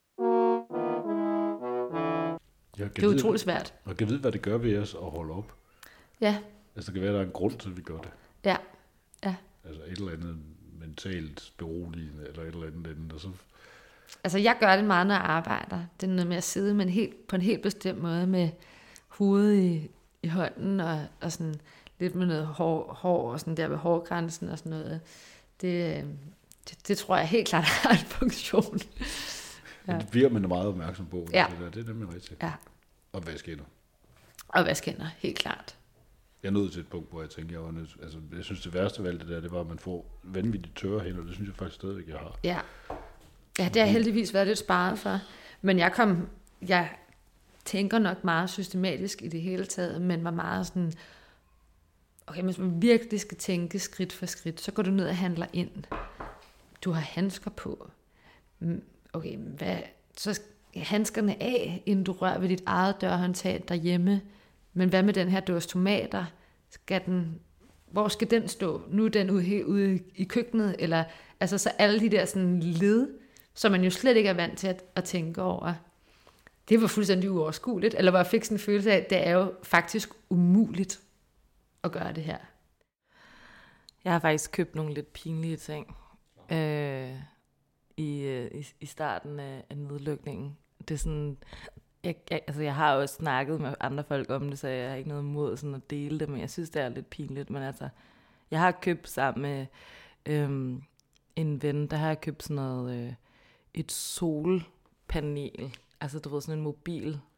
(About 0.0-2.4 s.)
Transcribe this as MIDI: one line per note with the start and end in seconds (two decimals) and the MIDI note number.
0.19 0.53 58
0.19 0.53 66
0.71 0.98 51
0.71 0.98 52
0.71 0.98 58
0.71 0.98 59
0.71 0.98 65
1.05 1.51 56
1.05 1.51 64
1.60 1.83 47
1.92 2.33 41
1.92 2.33 50
1.92 2.33 52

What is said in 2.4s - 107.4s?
Ja, det er utroligt vide, svært. Og kan vide, hvad det gør ved os at holde op. Ja. Altså, det kan være, der er en grund til, at vi gør det. Ja, ja. Altså et eller andet mentalt beroligende, eller et eller andet andet, og så... Altså, jeg gør det meget, når jeg arbejder. Det er noget med at sidde med en helt, på en helt bestemt måde med hovedet i, i hånden, og, og sådan lidt med noget hår, hår og sådan der ved hårgrænsen og sådan noget. Det, det, det tror jeg helt klart har en funktion. Ja. Det bliver man meget opmærksom på. Ja. Det, der. det er nemlig rigtigt. Ja. Og vaske hænder. Og vaske hænder, helt klart. Jeg nåede til et punkt, hvor jeg tænkte, jeg var nødt, altså, jeg synes det værste ved alt det der, det var, at man får vanvittigt tørre hænder, det synes jeg faktisk stadigvæk, jeg har. Ja. Ja, det har heldigvis været lidt sparet for. Men jeg kom, jeg tænker nok meget systematisk i det hele taget, men var meget sådan, okay, hvis man virkelig skal tænke skridt for skridt, så går du ned og handler ind. Du har handsker på mm, okay, hvad, så handskerne af, inden du rører ved dit eget dørhåndtag derhjemme. Men hvad med den her dåse tomater? Skal den, hvor skal den stå? Nu er den ude, ude i køkkenet? Eller, altså så alle de der sådan led, som man jo slet ikke er vant til at, at tænke over. Det var fuldstændig uoverskueligt. Eller hvor jeg fik sådan en følelse af, at det er jo faktisk umuligt at gøre det her. Jeg har faktisk købt nogle lidt pinlige ting. Øh, i, øh, i, i starten af, af nedlukningen. Det er sådan, jeg, jeg, altså jeg har jo snakket med andre folk om det, så jeg har ikke noget imod sådan at dele det, men jeg synes, det er lidt pinligt. Men altså, jeg har købt sammen med øh, en ven, der har jeg købt sådan noget, øh, et solpanel, altså du ved, sådan en mobil